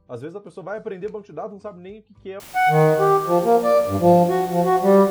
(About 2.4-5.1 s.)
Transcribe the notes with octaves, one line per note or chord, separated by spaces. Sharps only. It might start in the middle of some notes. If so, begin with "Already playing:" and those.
F#5
D#3
G4
F3
A#3
D5
G2
F3
F#4
F3
F#4
G3